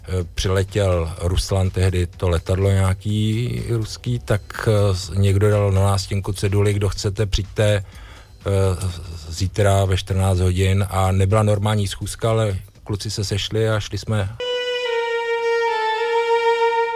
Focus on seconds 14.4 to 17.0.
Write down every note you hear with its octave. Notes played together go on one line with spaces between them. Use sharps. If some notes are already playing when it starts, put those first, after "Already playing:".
Already playing: B4
A#4
A#4
A4
A#4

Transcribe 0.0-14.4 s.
přiletěl Ruslan, tehdy to letadlo nějaký ruský, tak uh, někdo dal na nástěnku ceduly, kdo chcete, přijďte uh, zítra ve 14 hodin a nebyla normální schůzka, ale kluci se sešli a šli jsme